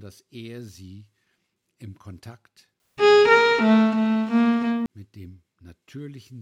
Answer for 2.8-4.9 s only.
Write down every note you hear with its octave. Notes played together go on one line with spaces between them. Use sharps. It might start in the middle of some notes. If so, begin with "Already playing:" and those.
G#4
A#4
A3
A3
A#3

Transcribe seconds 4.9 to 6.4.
mit dem natürlichen